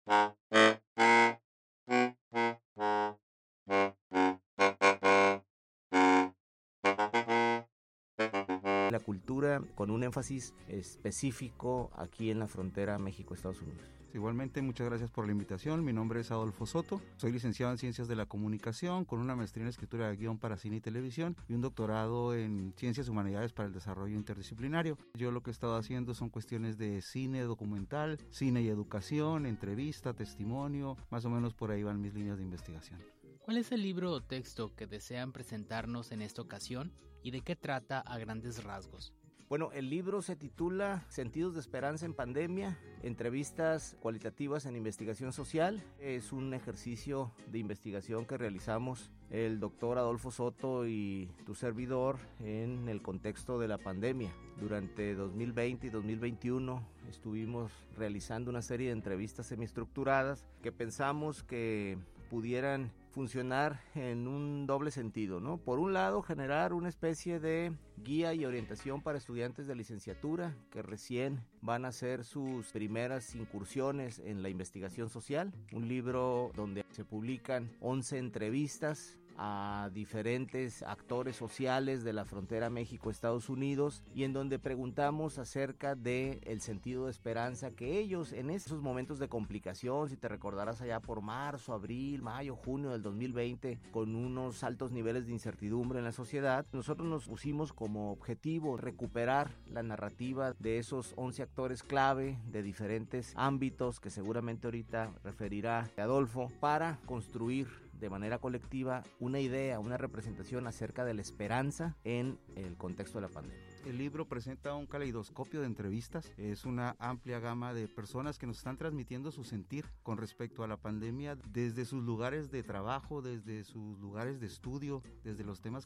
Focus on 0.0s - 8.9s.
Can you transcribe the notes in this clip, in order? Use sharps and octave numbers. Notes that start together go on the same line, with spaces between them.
G#2
A2
A#2
B2
A#2
G#2
G2
F#2
G2
G2
G2
F#2
G2
G#2
A#2
A#2
A2
G2
F#2
G2